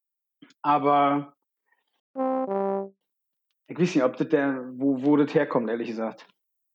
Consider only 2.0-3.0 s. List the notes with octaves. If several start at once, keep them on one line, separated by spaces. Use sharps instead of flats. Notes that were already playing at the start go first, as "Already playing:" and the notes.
C4
G3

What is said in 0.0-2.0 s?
Aber